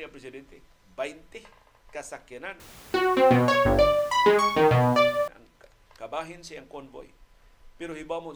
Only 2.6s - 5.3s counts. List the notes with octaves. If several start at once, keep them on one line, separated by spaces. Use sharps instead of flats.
F#4
C4
B2
C#5
G1
D5
B5
G#3
C#6
D#3
B2
D5